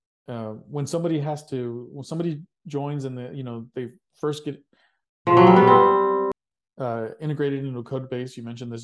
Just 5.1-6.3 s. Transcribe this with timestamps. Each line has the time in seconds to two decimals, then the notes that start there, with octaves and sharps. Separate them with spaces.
5.27 F3
5.37 F#3
5.47 G3
5.56 B3
5.67 C4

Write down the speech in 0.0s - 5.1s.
Uh, when somebody has to, when somebody joins and the you know they first get